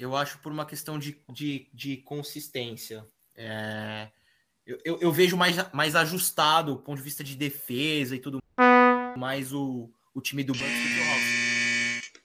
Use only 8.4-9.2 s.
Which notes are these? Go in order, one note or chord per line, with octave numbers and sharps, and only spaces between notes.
B3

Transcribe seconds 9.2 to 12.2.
mais, o, o time do Bucks do que o Hawks.